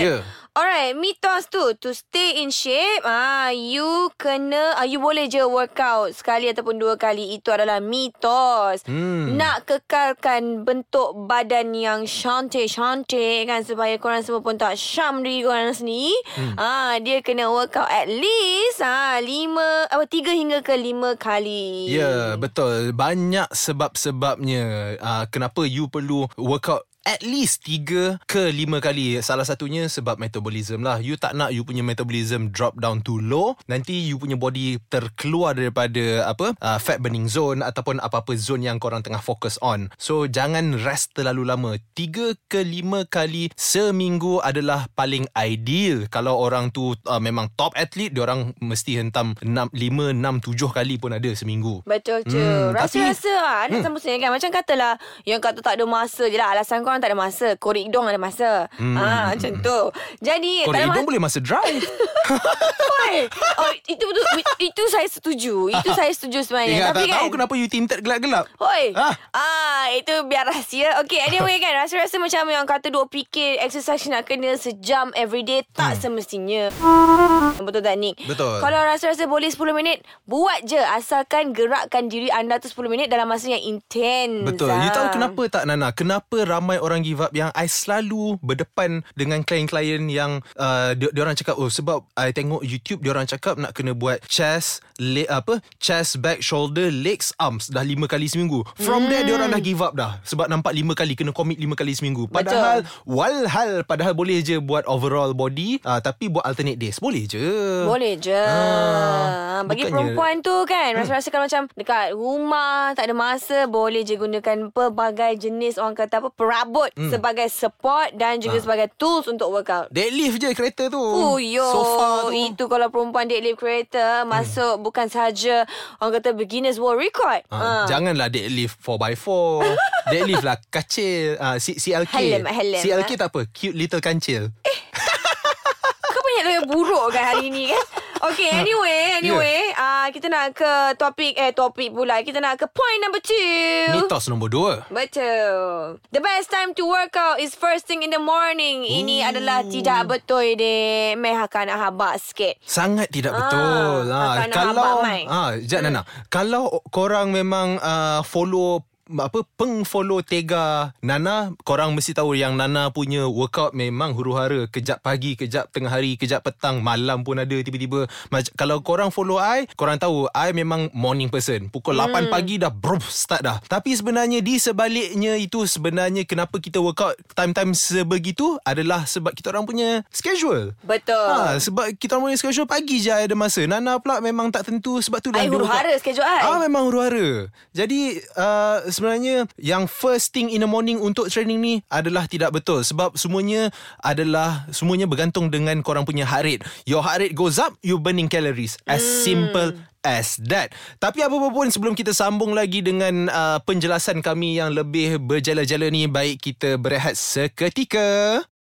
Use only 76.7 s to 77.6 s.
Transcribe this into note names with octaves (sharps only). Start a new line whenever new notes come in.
E4
E4
F4
E4
D4